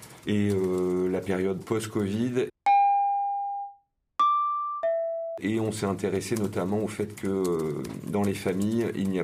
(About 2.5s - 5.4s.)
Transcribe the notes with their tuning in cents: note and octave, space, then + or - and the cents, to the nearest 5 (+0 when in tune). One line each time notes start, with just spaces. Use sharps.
G5 +40
D6 +5
E5 +10